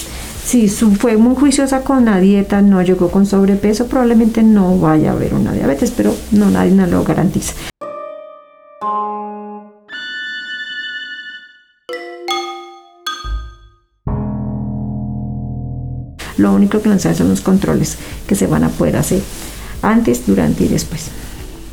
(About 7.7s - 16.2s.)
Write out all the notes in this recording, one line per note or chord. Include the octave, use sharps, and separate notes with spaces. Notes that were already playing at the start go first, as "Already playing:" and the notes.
D5 D#5
G#3
F#6 A6
F4 B4 B6
G5 D#6
D#6 G6
G#1
E1 C#3 G#3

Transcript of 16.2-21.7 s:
Lo único que nos hace son los controles que se van a poder hacer antes, durante y después.